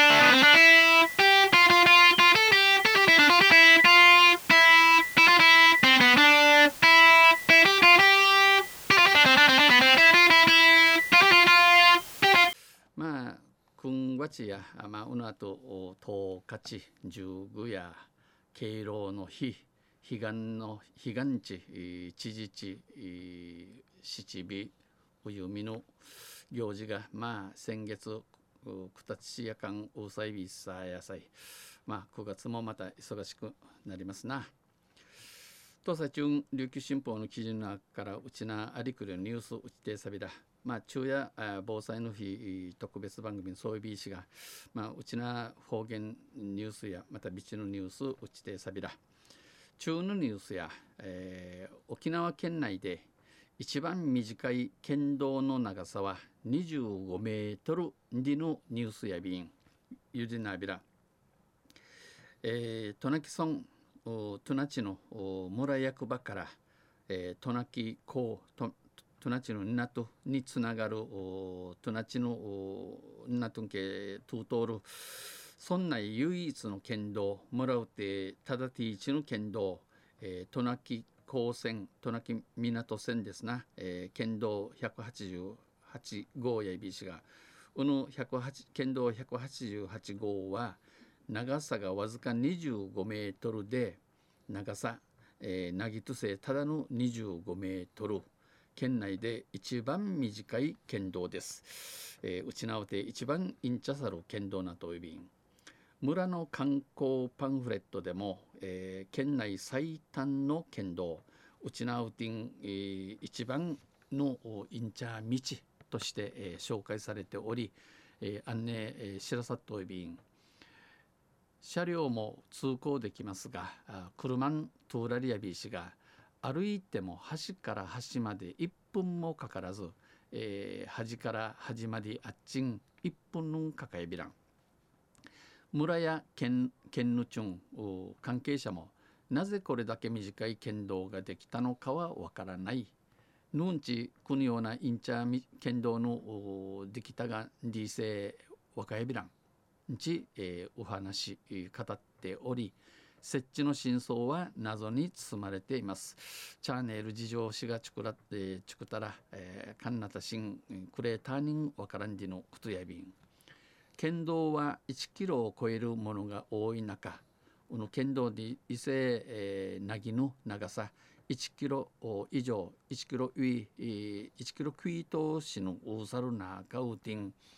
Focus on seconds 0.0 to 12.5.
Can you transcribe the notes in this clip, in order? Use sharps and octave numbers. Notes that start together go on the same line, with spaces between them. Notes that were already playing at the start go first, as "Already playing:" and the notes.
Already playing: D4
A3
B3
C4
D4
E4
G4
F4
F4
F4
F4
A4
G4
A4
G4
E4
D4
F4
G4
E4
F4
E4
E4
F4
E4
C4
B3
D4
E4
E4
G4
F4
G4
G4
F4
G4
D4
C4
D4
C4
D4
B3
C4
E4
F4
E4
E4
F4
G4
F4
F4
G4
F4